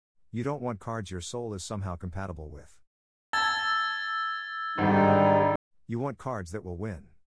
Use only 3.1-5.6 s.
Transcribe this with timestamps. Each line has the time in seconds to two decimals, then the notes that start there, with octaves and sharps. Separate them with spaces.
3.33 A5 E6 G#6 A6
4.78 G#1 G#2 D3 G3 D#4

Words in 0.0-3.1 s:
You don't want cards your soul is somehow compatible with.